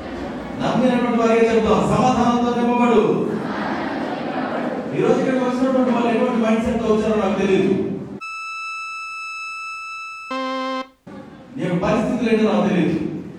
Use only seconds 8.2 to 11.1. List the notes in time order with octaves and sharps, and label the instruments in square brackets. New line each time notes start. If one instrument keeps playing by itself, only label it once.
[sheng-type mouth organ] E6
[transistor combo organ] C4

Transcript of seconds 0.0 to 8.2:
నమ్మినటువంటి వారికి చెప్తాం సమాధానంతో నింపబడు. ఈ రోజు ఇక్కడికి వచ్చినటువంటి వాళ్ళు ఎటువంటి మైండ్ సెట్ వచ్చారో నాకు తెలియదు